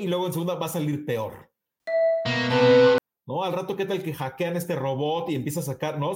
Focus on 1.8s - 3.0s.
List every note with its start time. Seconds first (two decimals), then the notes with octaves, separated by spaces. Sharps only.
1.87 E5
2.26 B2 A#3
2.50 C3 B4 A5